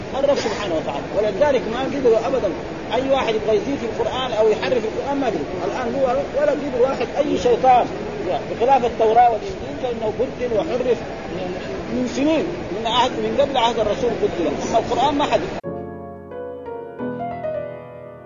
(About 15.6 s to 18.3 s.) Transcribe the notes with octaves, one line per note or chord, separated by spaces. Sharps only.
F2 C#3 F3 A3 D4 C#5
B4
A#4
E2 B2 G#3 B3 D4 B4
F5
E5
D#5
D5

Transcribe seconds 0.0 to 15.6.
الرب سبحانه وتعالى. ولذلك ما قدروا ابدا أي واحد يبغى يزيد في القرآن أو يحرف القرآن ما قدر الآن هو ولا قدر واحد أي شيطان. بخلاف التوراة والإنجيل فإنه بدل وحرف من سنين من عهد من قبل عهد الرسول بدل أما القرآن ما حد